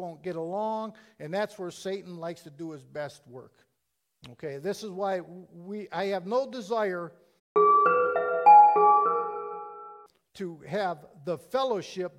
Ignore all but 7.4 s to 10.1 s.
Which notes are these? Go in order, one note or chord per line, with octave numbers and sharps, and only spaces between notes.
G#4
B4
E5
G#5
G#4
A#4